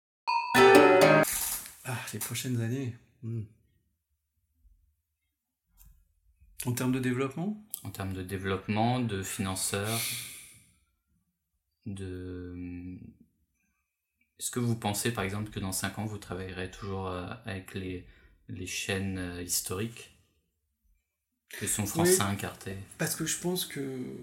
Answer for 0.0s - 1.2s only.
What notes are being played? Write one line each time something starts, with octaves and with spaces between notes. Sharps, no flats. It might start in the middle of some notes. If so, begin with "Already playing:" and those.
A#5 B5
B3 G4 A4 F#6 A6 D#7
F#3 D4
D#3 G#3